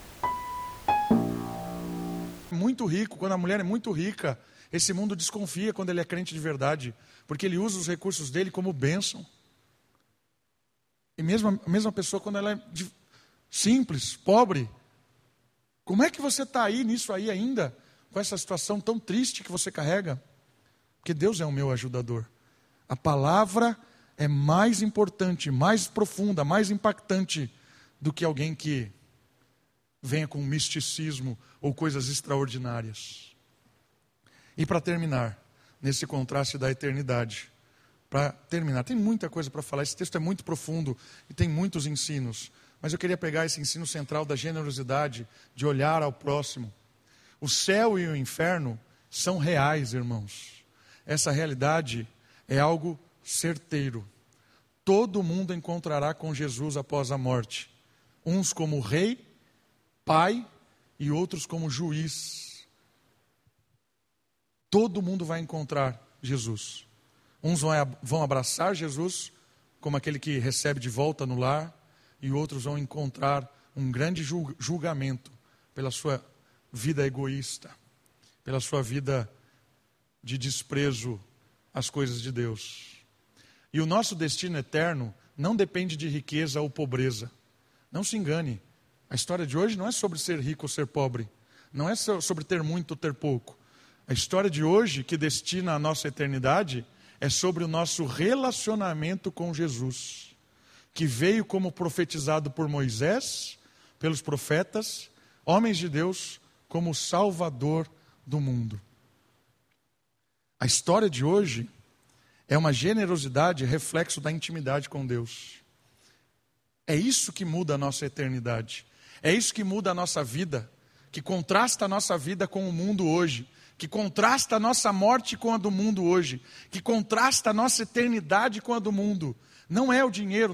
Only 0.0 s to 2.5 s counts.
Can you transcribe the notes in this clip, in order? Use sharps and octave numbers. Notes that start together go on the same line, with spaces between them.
B5
G#5
A#1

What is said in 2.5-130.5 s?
muito rico, quando a mulher é muito rica, esse mundo desconfia quando ele é crente de verdade, porque ele usa os recursos dele como bênção. E mesmo a mesma pessoa, quando ela é de, simples, pobre, como é que você está aí nisso aí ainda, com essa situação tão triste que você carrega? Porque Deus é o meu ajudador. A palavra é mais importante, mais profunda, mais impactante do que alguém que venha com misticismo ou coisas extraordinárias. E para terminar, nesse contraste da eternidade, para terminar, tem muita coisa para falar, esse texto é muito profundo e tem muitos ensinos, mas eu queria pegar esse ensino central da generosidade, de olhar ao próximo. O céu e o inferno são reais, irmãos. Essa realidade é algo certeiro. Todo mundo encontrará com Jesus após a morte, uns como rei pai e outros como juiz. Todo mundo vai encontrar Jesus. Uns vão abraçar Jesus como aquele que recebe de volta no lar, e outros vão encontrar um grande julgamento pela sua vida egoísta, pela sua vida de desprezo às coisas de Deus. E o nosso destino eterno não depende de riqueza ou pobreza. Não se engane, a história de hoje não é sobre ser rico ou ser pobre, não é sobre ter muito ou ter pouco. A história de hoje, que destina a nossa eternidade, é sobre o nosso relacionamento com Jesus, que veio como profetizado por Moisés, pelos profetas, homens de Deus, como Salvador do mundo. A história de hoje é uma generosidade reflexo da intimidade com Deus. É isso que muda a nossa eternidade. É isso que muda a nossa vida, que contrasta a nossa vida com o mundo hoje, que contrasta a nossa morte com a do mundo hoje, que contrasta a nossa eternidade com a do mundo. Não é o dinheiro,